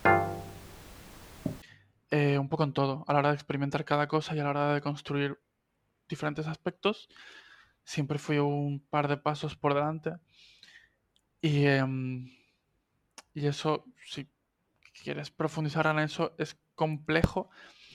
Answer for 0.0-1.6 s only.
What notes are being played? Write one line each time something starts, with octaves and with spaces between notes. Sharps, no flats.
G1 G2 E3 F3 F4